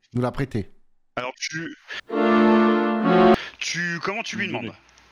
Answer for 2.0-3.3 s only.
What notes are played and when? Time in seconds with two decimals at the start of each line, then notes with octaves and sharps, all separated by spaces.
2.11 A3 D4 F4 A#4
3.02 F3 A3 C#4 F#4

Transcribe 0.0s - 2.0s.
Nous l'a prêté. Alors tu,